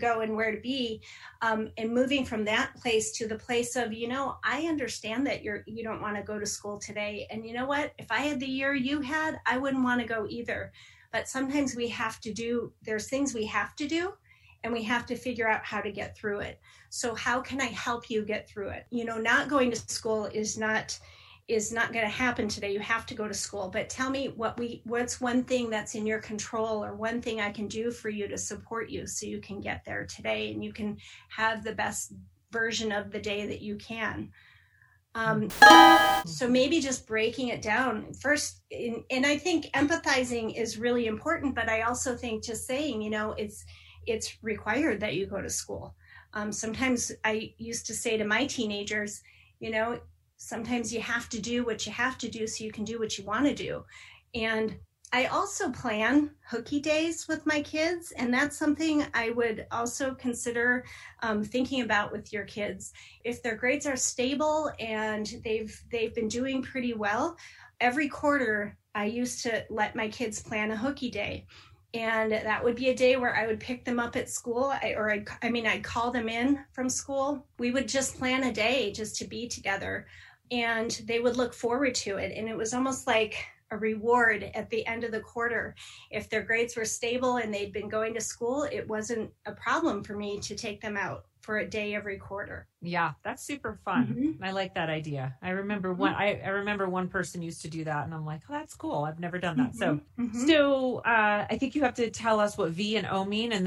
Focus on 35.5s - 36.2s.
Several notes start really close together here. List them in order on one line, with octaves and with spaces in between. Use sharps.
G#5 D#5 E4 G5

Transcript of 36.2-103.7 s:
so maybe just breaking it down. First in, and i think empathizing is really important but i also think just saying you know it's it's required that you go to school. Um, sometimes i used to say to my teenagers you know sometimes you have to do what you have to do so you can do what you want to do. And I also plan hooky days with my kids, and that's something I would also consider um, thinking about with your kids. If their grades are stable and they've they've been doing pretty well, every quarter I used to let my kids plan a hooky day, and that would be a day where I would pick them up at school, I, or I'd, I mean I'd call them in from school. We would just plan a day just to be together and they would look forward to it. And it was almost like a reward at the end of the quarter. If their grades were stable and they'd been going to school, it wasn't a problem for me to take them out for a day every quarter. Yeah, that's super fun. Mm-hmm. I like that idea. I remember one. I, I, remember one person used to do that, and I'm like, oh, that's cool. I've never done that. Mm-hmm. So, mm-hmm. so uh, I think you have to tell us what V and O mean, and